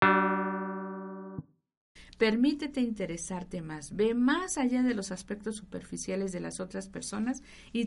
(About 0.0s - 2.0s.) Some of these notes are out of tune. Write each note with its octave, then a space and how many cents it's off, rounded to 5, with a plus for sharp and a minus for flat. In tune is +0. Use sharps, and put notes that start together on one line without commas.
G3 -40 D4 +0 F#4 +0